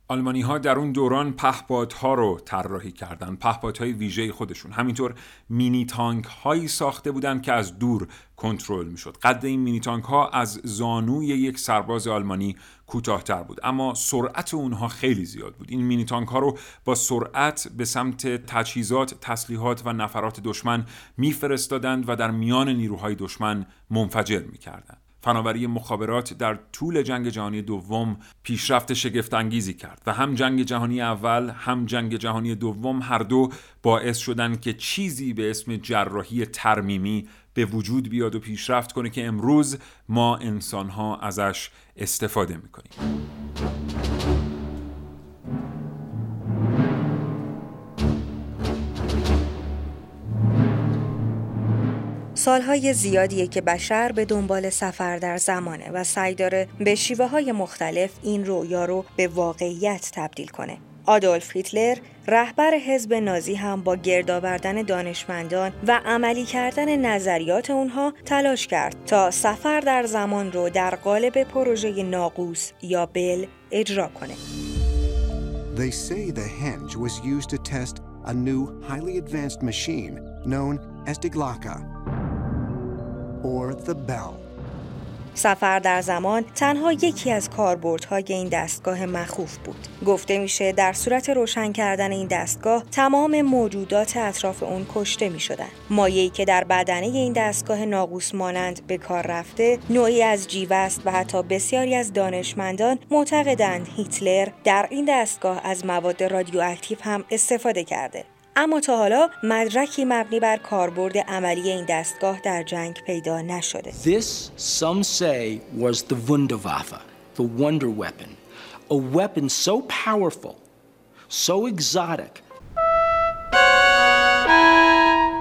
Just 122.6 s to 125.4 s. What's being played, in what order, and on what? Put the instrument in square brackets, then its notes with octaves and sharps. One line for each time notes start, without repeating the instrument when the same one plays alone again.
[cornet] E5
[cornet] C5 [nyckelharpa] C#5 F#5
[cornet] B3
[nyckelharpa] E4 G#5 [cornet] A#5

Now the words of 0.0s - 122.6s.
آلمانی ها در اون دوران ها رو طراحی کردن های ویژه خودشون. همینطور مینی تانک هایی ساخته بودند که از دور کنترل می‌شد. قد این مینی تانک ها از زانوی یک سرباز آلمانی کوتاهتر بود. اما سرعت اونها خیلی زیاد بود. این مینی تانک ها رو با سرعت به سمت تجهیزات تسلیحات و نفرات دشمن میفرستادند و در میان نیروهای دشمن منفجر می‌کردند. فناوری مخابرات در طول جنگ جهانی دوم پیشرفت شگفت انگیزی کرد و هم جنگ جهانی اول هم جنگ جهانی دوم هر دو باعث شدند که چیزی به اسم جراحی ترمیمی به وجود بیاد و پیشرفت کنه که امروز ما انسانها ازش استفاده می‌کنیم. سالهای زیادیه که بشر به دنبال سفر در زمانه و سعی داره به شیوه های مختلف این رویا رو به واقعیت تبدیل کنه. آدولف هیتلر رهبر حزب نازی هم با گرد آوردن دانشمندان و عملی کردن نظریات اونها تلاش کرد تا سفر در زمان رو در قالب پروژه ناقوس یا بل اجرا کنه. They say the henge was used to test a new highly advanced machine known as or the bell. سفر در زمان تنها یکی از کاربردهای این دستگاه مخوف بود. گفته میشه در صورت روشن کردن این دستگاه تمام موجودات اطراف اون کشته می شدن. مایه‌ای که در بدنه این دستگاه ناقوس مانند به کار رفته نوعی از جیوه است و حتی بسیاری از دانشمندان معتقدند هیتلر در این دستگاه از مواد رادیواکتیو هم استفاده کرده. اما تا حالا مدرکی مبنی بر کاربرد عملی این دستگاه در جنگ پیدا نشده. This some say was the Wunderwaffe, the wonder weapon, a weapon so powerful, so exotic